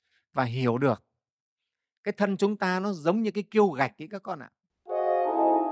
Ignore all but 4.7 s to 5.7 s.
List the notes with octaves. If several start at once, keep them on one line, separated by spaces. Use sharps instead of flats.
F#4 G#4 C5 D#5 F5
C4 D#4 E4 A4 G#5 A5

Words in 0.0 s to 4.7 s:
và hiểu được. Cái thân chúng ta nó giống như cái kiêu gạch ấy các con ạ.